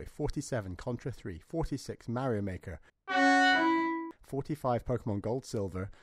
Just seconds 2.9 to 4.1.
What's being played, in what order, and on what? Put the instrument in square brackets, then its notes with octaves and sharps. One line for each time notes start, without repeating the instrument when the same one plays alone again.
[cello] C#4 [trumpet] F#4
[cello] E4